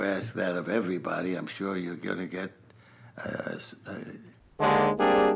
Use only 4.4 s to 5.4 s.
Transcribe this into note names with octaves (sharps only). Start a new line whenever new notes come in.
D#2 D3 G#3
G3 G#3 A#3 C4 D4 G#4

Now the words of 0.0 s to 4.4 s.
ask that of everybody, I'm sure you're going to get a, a,